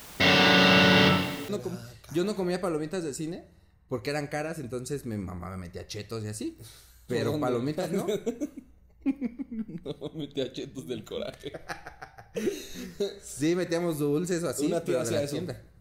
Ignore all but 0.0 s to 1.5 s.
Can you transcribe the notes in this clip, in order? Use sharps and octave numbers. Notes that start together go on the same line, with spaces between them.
F#2 D3